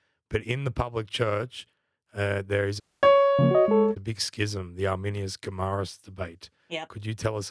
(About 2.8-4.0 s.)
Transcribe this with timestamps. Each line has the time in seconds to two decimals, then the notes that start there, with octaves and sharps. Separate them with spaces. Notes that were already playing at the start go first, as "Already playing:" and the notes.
3.03 C#5
3.39 C#3 F3 A#3
3.51 F#4 D#5
3.68 G#3 A4